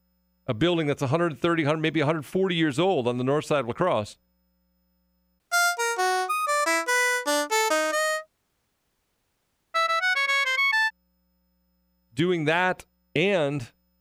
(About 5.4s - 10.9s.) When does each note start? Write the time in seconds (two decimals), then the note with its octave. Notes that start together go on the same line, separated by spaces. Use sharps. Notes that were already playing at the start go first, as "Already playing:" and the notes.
5.53 F5
5.79 A#4
5.98 F#4
6.29 D#6
6.48 D5
6.66 E4
6.88 B4
7.27 D4
7.51 A4
7.70 D#4
7.92 D#5
9.74 E5
9.88 E5
10.01 F#5
10.15 C#5
10.28 C#5
10.45 C5
10.57 C#6
10.72 A5